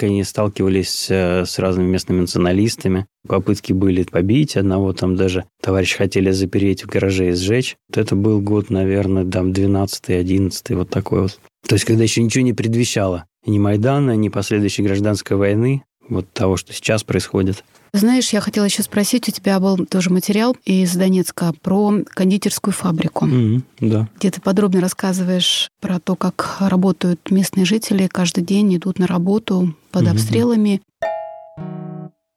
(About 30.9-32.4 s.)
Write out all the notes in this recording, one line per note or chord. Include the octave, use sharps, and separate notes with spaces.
E5 F5 G#5
D#3 F#3